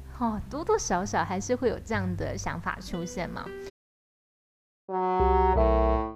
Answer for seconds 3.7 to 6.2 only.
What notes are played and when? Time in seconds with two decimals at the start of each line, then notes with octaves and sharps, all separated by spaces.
4.90 F#3
5.20 C2 G4
5.56 B1 A2 A#4 E5